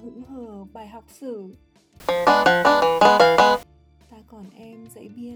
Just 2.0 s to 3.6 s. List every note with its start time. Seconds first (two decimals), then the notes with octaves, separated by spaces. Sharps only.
2.09 F3
2.27 G#3 B3 D4
2.46 F3 F#5
2.65 G#3 B3 D4
2.82 E3
3.01 G#3 B3
3.20 E3 F5
3.38 G#3 B3